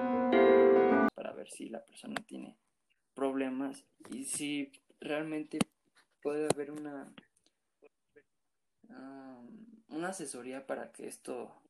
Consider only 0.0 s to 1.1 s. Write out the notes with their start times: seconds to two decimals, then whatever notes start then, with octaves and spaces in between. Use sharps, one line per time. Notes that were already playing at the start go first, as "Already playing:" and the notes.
Already playing: B3 C4
0.13 A#3
0.32 A3 E4 G4 C5 F5
0.46 A#3
0.61 A#3
0.76 B3
0.90 A3 A#3 C#4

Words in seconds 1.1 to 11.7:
para ver si la persona tiene problemas y si realmente puede haber una um, una asesoría para que esto